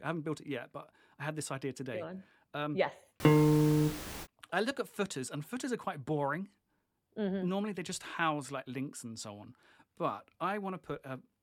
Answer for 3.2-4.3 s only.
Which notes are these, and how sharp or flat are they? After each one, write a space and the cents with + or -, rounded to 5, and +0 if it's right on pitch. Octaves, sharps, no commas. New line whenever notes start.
D#3 -45